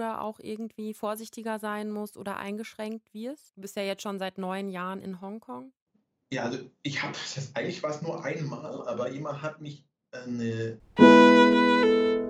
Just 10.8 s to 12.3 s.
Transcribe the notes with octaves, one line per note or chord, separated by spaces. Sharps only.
G#3 B3 E4 G#4 B4
B4
A4